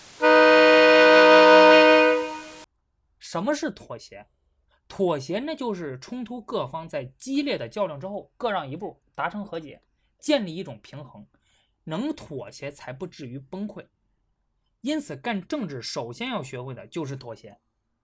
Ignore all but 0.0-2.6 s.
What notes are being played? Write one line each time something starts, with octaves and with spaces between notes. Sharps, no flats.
D#4 B4